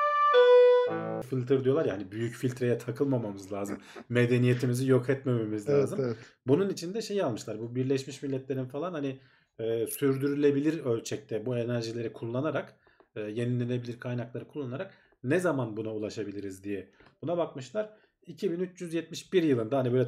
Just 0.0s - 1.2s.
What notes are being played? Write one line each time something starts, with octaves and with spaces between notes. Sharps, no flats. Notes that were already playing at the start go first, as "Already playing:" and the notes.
Already playing: D5
B4
A2 E3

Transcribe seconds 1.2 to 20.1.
filter diyorlar ya hani büyük filtreye takılmamamız lazım. Medeniyetimizi yok etmememiz lazım. Evet. Bunun için de şey almışlar. Bu Birleşmiş Milletler'in falan hani e, sürdürülebilir ölçekte bu enerjileri kullanarak e, yenilenebilir kaynakları kullanarak ne zaman buna ulaşabiliriz diye buna bakmışlar. 2371 yılında hani böyle